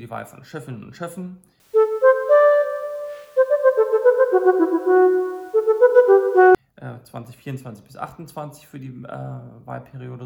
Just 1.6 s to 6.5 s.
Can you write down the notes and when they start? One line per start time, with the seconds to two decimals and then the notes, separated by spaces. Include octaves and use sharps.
1.74 A4
2.02 C5
2.29 D5
3.36 C5
3.50 D5
3.63 C5
3.77 A4
3.91 A4
4.04 B4
4.18 C5
4.32 F#4
4.45 F#4
4.59 E4
4.71 E4
4.85 F#4
5.54 A4
5.66 A4
5.80 B4
5.94 B4
6.07 G4
6.35 F#4